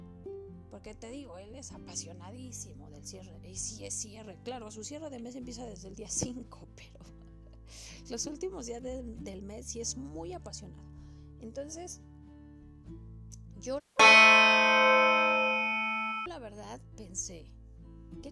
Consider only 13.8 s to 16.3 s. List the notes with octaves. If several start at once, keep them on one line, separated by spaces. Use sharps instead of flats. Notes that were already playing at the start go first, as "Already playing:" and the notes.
A3 D#4 C5 E6 C#7 D#7